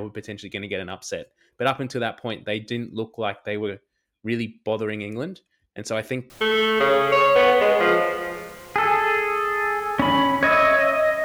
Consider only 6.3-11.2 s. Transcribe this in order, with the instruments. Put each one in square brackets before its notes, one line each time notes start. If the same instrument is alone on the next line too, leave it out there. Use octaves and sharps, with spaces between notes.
[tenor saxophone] A3
C#3
C#5
B3
G#3
F3
[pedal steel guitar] G#4 A4
C#4 B5
C#5 D#5 E5
D#5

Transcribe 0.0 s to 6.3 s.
were potentially going to get an upset. But up until that point, they didn't look like they were really bothering England. And so I think